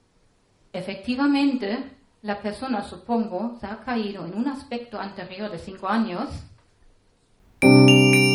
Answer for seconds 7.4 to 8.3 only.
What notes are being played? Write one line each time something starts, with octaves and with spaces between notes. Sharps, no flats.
C3 G3 D4 D7
F7
D7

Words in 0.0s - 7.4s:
Efectivamente, la persona, supongo, se ha caído en un aspecto anterior de cinco años